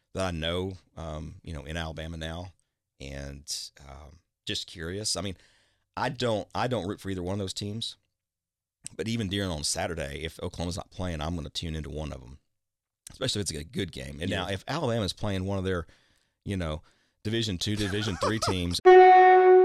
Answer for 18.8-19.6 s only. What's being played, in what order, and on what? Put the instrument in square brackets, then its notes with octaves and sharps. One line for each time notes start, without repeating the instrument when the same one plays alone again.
[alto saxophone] F#4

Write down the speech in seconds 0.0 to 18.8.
that I know, um, you know, in Alabama now, and um, just curious. I mean, I don't I don't root for either one of those teams, but even during on Saturday, if Oklahoma's not playing, I'm going to tune into one of them, especially if it's a good game. And now, if Alabama's playing one of their, you know. Division two, Division three teams.